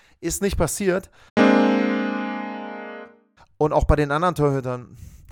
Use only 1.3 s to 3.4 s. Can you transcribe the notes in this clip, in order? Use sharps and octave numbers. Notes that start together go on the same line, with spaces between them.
G#3 A#3 C4 D4